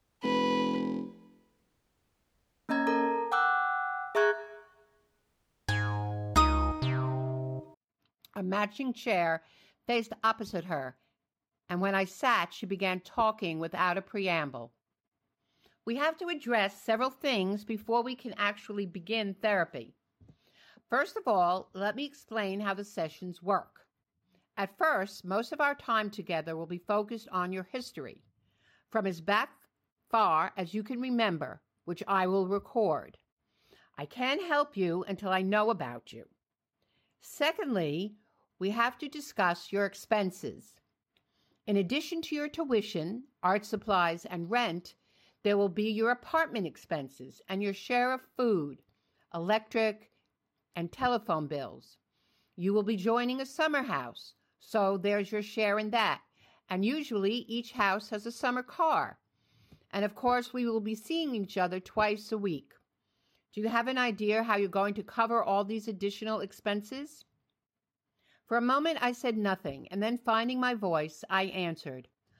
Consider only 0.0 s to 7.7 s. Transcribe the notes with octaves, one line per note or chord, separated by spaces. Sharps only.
F1 B4
A#3 C#4 D#5 A#5 G#6
A4 A#4 A#5
F#5 G5 D6 E6 F#6
G#4 E5 A#5 C#6 F#6 G#6
G#2 G#5
C#2 D#4 D#6
C3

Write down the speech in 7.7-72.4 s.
a matching chair, faced opposite her, and when I sat, she began talking without a preamble. We have to address several things before we can actually begin therapy. First of all, let me explain how the sessions work. At first, most of our time together will be focused on your history, from as back far as you can remember, which I will record. I can't help you until I know about you. Secondly, we have to discuss your expenses. In addition to your tuition, art supplies, and rent, there will be your apartment expenses and your share of food, electric, and telephone bills. You will be joining a summer house, so there's your share in that. And usually each house has a summer car. And of course, we will be seeing each other twice a week. Do you have an idea how you're going to cover all these additional expenses? For a moment, I said nothing, and then finding my voice, I answered,